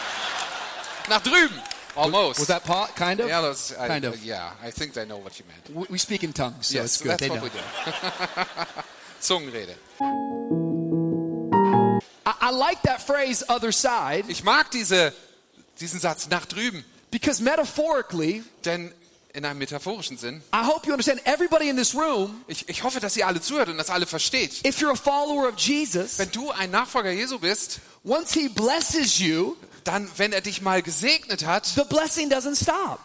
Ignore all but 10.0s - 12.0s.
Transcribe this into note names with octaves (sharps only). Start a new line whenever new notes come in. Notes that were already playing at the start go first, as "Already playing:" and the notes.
Already playing: C#4 G#5
A#3
A#3
E3
E3
E3
E3
A#3
G3 A#5
A#2 G#5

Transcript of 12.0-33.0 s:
I, I like that phrase, other side, Ich mag diese, diesen Satz nach drüben, because metaphorically, denn in einem metaphorischen Sinn, I hope you understand everybody in this room, ich, ich hoffe, dass ihr alle zuhört und dass alle versteht. if you're a follower of Jesus, Wenn du ein Nachfolger Jesu bist, once he blesses you, dann, wenn er dich mal gesegnet hat, the blessing doesn't stop.